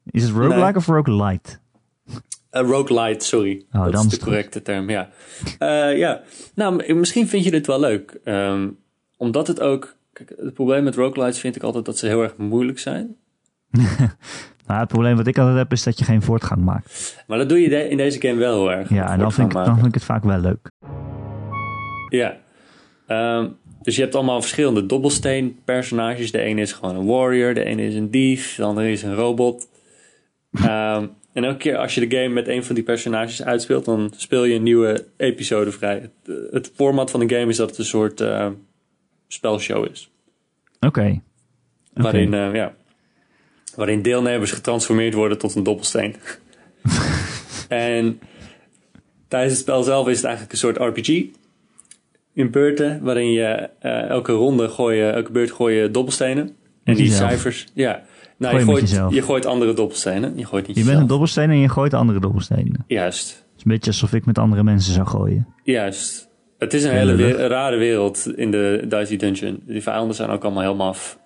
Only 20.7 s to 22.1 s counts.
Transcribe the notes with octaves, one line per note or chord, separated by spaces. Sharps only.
D#2 G#2 C#3
C#6